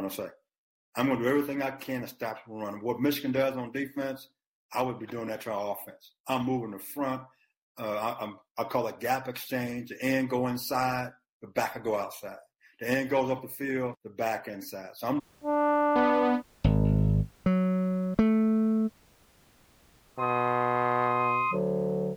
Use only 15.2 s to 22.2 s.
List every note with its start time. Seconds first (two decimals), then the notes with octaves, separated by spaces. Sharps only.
15.44 D4
15.96 B3
16.64 G#1
17.46 F#3
18.19 A3
20.18 B2 C6 D#6
21.52 D2 D3 F#3